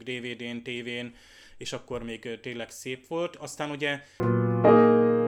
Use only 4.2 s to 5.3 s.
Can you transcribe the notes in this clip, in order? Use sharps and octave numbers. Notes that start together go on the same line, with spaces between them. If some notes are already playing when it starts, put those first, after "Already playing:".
Already playing: A#2 F#3 B3
A#3 D#4 G#4 D#5